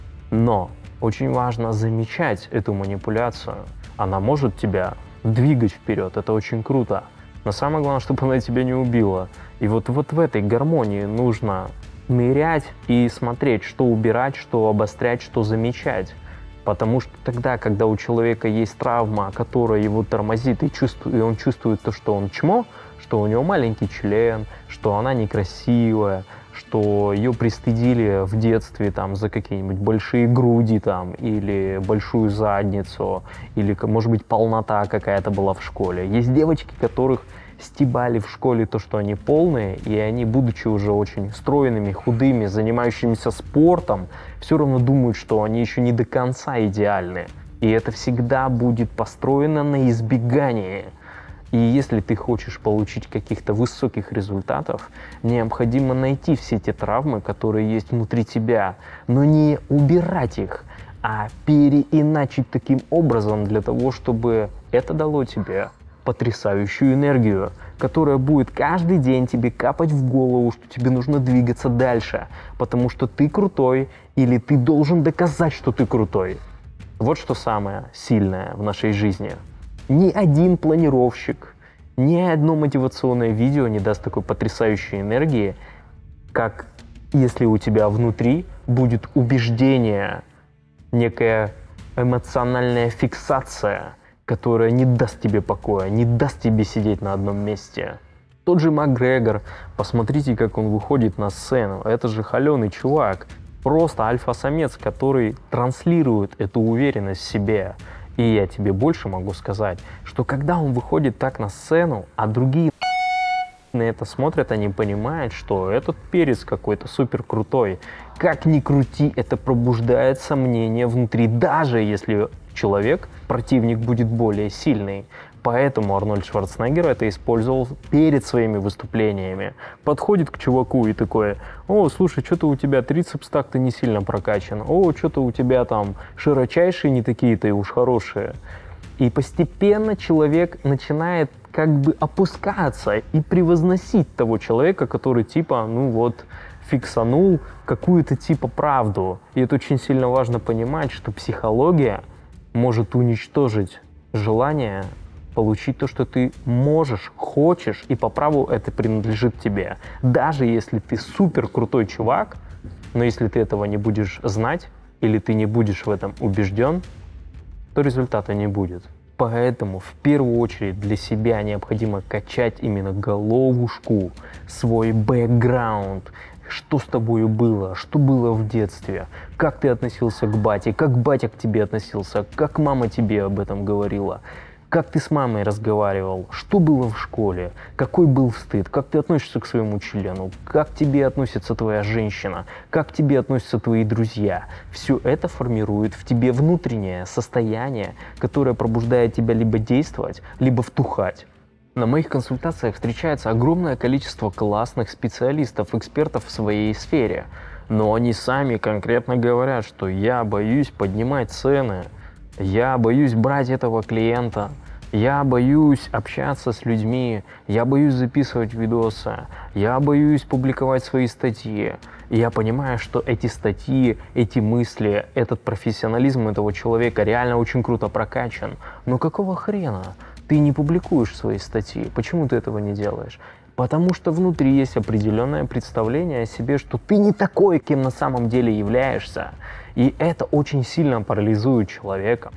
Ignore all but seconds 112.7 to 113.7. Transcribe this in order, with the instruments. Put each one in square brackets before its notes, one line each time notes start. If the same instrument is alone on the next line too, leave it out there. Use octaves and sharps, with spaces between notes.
[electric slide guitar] F#5